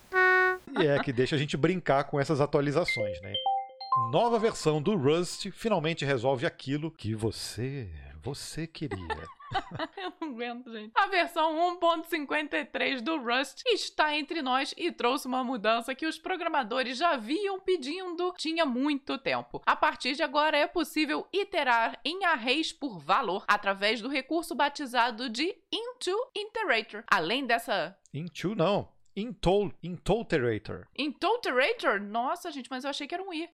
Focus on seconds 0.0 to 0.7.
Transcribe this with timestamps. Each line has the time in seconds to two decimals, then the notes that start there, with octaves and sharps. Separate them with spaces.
0.14 F#4